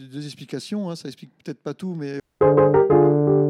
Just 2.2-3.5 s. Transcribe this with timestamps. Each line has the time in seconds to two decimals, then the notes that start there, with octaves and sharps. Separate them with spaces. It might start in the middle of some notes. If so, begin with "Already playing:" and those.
2.41 D3 G#4 C5
2.57 G#4 C5
2.74 G4 A#4
2.90 D3 F4 G#4
3.27 G4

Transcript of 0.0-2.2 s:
explications. hein, ça explique peut-être pas tout, mais Mhm.